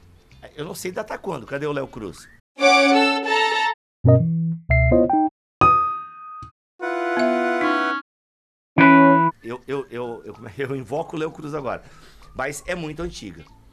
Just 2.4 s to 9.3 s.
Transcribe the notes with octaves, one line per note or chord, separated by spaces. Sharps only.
C#4 C#5 F#5 D6
A4 E6
A4 A5 A#5
G2 B2 C#4 A#4 D#5
E3
C#2 B2 E5 C7
B3 E4 F4 C5 C#5 D#5
D#4 G5
D#6
E4 F4 B4 F#5
B3 E5
C#4 D#4
E3 C#4 B4